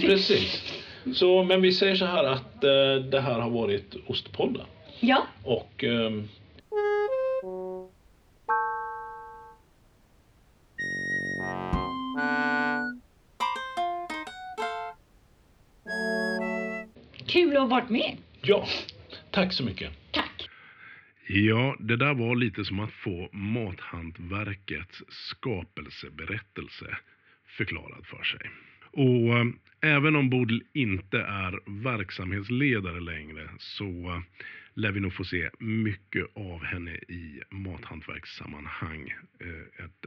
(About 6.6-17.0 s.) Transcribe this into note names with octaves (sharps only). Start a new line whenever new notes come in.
G#4
C5
F#3
A#4 A5 C#6 E6 G6
F#1 A#6
F#2
C4 C6
D3 B3 F#6
C5 A#5 B5 D6
C5
F4
D#4 C5
F#5
A4 C5 F5
F#3 A3 G#6
E5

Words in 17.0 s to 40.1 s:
kul att ha varit med. ja, tack så mycket. Tack. Ja, det där var lite som att få mathantverkets skapelseberättelse förklarad för sig. Och eh, även om Bodil inte är verksamhetsledare längre så eh, lär vi nog få se mycket av henne i mathantverkssammanhang eh, ett